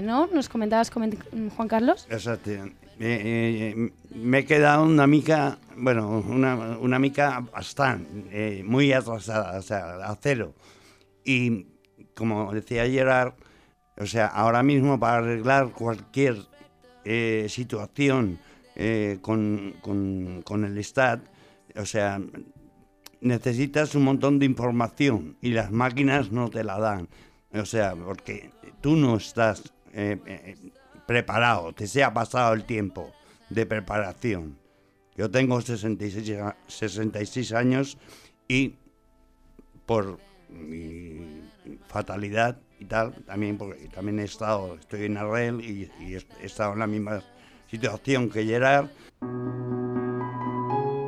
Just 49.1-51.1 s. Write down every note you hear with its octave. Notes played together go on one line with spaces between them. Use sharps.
B2
B2
B2
B2
B2 B5
B5
B2
C#3 G#5